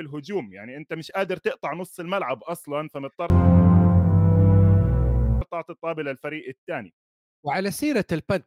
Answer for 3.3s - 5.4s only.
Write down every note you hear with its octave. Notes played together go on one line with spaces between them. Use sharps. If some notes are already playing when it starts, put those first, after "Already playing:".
Already playing: G1 F2 C3 F3
A1 G2 E3
B1 A2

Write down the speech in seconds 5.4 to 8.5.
تعطي الطابة للفريق الثاني. وعلى سيرة ال punt